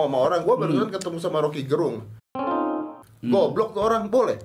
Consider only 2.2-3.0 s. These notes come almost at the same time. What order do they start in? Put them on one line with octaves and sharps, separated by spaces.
C4 C#4 A4 F4 D#4